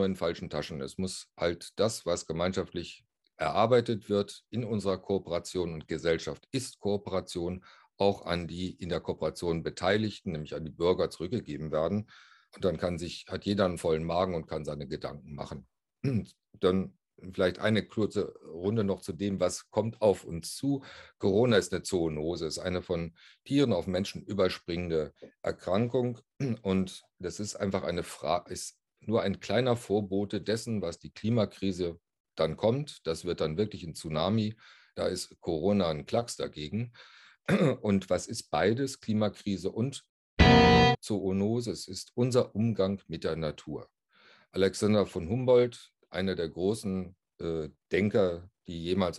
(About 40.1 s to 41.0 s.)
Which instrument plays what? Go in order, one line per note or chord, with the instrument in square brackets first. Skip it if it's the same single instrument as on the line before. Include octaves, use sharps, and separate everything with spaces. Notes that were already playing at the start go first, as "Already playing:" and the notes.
[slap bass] A#1 E2 G#2 [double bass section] C3 A#3 [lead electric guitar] B4 F#5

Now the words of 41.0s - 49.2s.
Zoonose? Es ist unser Umgang mit der Natur. Alexander von Humboldt, einer der großen äh, Denker, die jemals